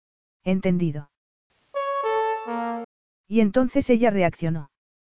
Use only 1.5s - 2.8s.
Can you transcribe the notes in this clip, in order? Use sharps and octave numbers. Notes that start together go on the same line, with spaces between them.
C#5
A4
A#3